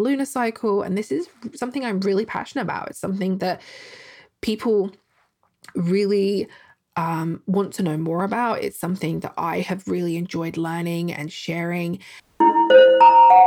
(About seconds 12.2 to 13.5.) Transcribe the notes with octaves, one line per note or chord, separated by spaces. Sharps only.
E4
C5
A#5
F#5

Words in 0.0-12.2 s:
lunar cycle. And this is something I'm really passionate about. It's something that people really um, want to know more about. It's something that I have really enjoyed learning and sharing.